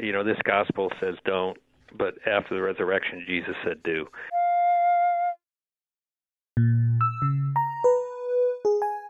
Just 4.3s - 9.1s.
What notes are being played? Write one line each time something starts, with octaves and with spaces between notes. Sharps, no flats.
F5
A#2
E6
C#3
A#5
B4
G#4
G#5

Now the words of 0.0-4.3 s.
You know, this gospel says don't, but after the resurrection, Jesus said do.